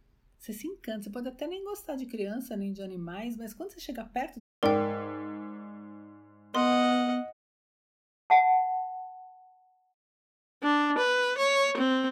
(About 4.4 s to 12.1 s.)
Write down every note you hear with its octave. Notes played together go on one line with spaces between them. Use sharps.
G#2 A#4 D5 G5
B3 D#5 F#5 C6
F#5 A5
D4
B4
C#5
C4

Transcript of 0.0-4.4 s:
Você se encanta. Você pode até nem gostar de criança nem de animais, mas quando você chega perto